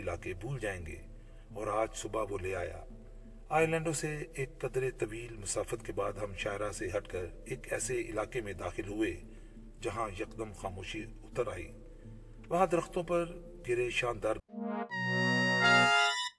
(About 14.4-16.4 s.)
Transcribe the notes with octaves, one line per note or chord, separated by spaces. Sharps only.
G#3 A#3
B2 F#3 A#5
G#4 F5
B5 A6 A#6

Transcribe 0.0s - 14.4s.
علاقے بھول جائیں گے۔ اور آج صبح وہ لے آیا۔ آئی لینڈو سے ایک قدر طویل مسافت کے بعد ہم شاعرہ سے ہٹ کر ایک ایسے علاقے میں داخل ہوئے جہاں یکدم خاموشی اتر آئی۔ وہاں درختوں پر گرے شاندار